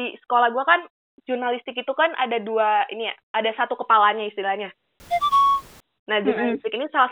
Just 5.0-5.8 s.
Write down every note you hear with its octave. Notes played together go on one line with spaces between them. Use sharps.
F5
D6
C#6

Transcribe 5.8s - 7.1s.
Nah jurnalistik ini salah